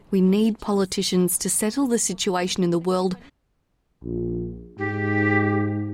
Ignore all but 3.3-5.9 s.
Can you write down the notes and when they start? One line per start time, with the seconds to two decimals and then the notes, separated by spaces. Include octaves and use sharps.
4.02 A#1
4.79 G#2 G4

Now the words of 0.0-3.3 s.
We need politicians to settle the situation in the world